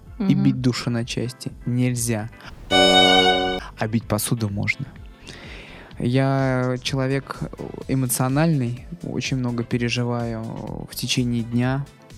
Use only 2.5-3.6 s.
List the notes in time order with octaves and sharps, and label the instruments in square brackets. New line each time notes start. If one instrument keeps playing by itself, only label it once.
[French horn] F#2 [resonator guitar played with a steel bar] D5 [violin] F#5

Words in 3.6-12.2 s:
а бить посуду можно. Я человек эмоциональный, очень много переживаю в течение дня